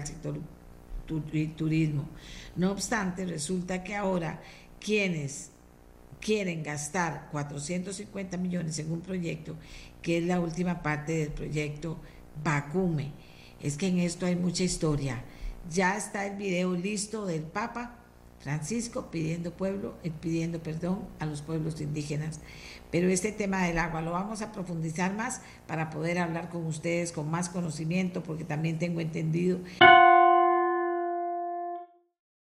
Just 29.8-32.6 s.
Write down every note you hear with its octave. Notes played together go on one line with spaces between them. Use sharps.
F4 F#5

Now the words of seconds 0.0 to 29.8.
sector turismo. No obstante, resulta que ahora quienes quieren gastar 450 millones en un proyecto que es la última parte del proyecto Vacume. Es que en esto hay mucha historia. Ya está el video listo del Papa Francisco pidiendo pueblo, eh, pidiendo perdón a los pueblos indígenas. Pero este tema del agua lo vamos a profundizar más para poder hablar con ustedes con más conocimiento, porque también tengo entendido